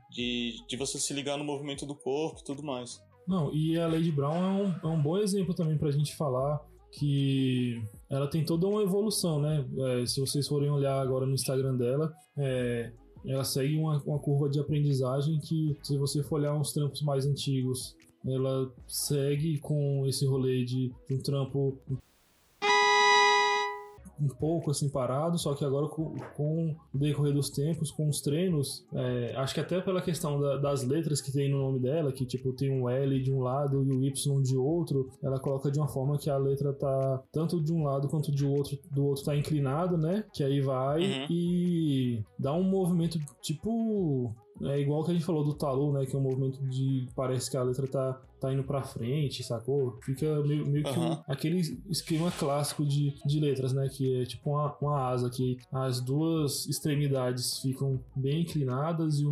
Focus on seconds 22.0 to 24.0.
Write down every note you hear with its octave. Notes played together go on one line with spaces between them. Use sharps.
G#4 B5